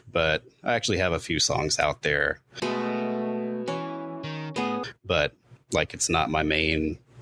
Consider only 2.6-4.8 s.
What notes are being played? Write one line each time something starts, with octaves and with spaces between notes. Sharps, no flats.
B2 G#3 A3 B5
E3 C#4
D#3
A2 B3 G#4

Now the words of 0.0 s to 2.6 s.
But I actually have a few songs out there,